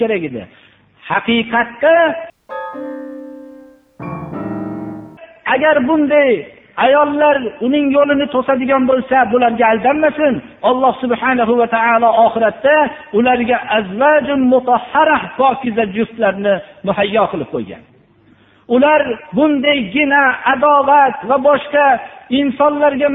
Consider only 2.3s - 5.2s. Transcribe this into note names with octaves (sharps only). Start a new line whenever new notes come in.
C5 C#5 A5 D#6 G#6
C4 D4
E1 D2 F3 C#6 D7
D#1 A#1 A2 G3 D#4 E6